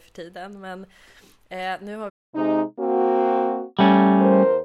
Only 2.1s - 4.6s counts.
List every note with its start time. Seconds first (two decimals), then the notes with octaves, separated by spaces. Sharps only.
2.35 C3 G#3 D#4
2.79 A#3 C4 F#4
3.79 G3 A3 C#4
4.19 E2 A#4 C5